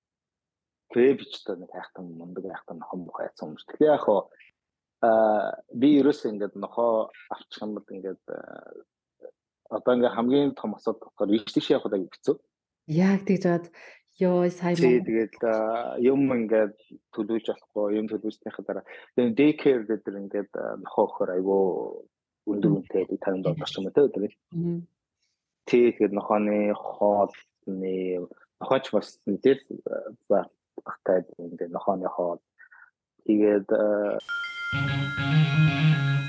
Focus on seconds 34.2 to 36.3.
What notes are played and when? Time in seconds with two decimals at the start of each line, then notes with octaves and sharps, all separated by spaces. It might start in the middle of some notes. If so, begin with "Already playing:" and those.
Already playing: G7
34.29 F6
34.44 C7
34.58 C7
34.73 C#3 G7
34.88 C#3 G#6
35.03 G7
35.18 C#3 G#6
35.31 D#3 G#6
35.43 C#3
35.48 D#7
35.55 D#3
35.63 C#3 G7
35.78 D#3 G#6
35.92 C#3 G#6
36.08 G#6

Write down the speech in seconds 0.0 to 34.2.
Тэ бич та нэг хайхтан мундаг хайхтан нохон бох яцсан юм шүү. Тэгэхээр яг хоо аа би ерөөсөө ингээд нохоо авчих юм бол ингээд одоо ингээд хамгийн том асуудал болохоор их тийш явах удаа хэцүү. Яг тэгж жаад Йоо сайн мөн. Тэгээд юм ингээд төлөвлөж болохгүй, юм төлөвлөснийхаа дараа тэгээд daycare гэдэг ингээд нохоо өхөр айгүй өндөр үнэтэй 50 доллар ч юм уу тэгээд. Тэгээд нохооны хоолны нохооч бас тэгэл багтай ингээд нохооны хоол тэгээд